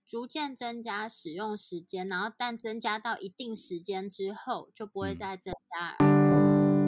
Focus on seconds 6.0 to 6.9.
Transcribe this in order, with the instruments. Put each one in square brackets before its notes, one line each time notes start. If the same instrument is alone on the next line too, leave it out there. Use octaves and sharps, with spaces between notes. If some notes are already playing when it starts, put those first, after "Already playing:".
Already playing: [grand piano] D3 G3 D4
D3 G3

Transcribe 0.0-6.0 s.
逐渐增加使用时间，然后但增加到一定时间之后就不会再增加。